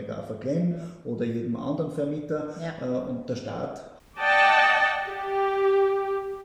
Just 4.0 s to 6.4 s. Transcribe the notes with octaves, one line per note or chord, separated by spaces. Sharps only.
D5 D#5 F#5 G5 A5
G4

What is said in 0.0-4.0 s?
McArthur Glen oder jedem anderen Vermieter. Ja. Äh, und der Staat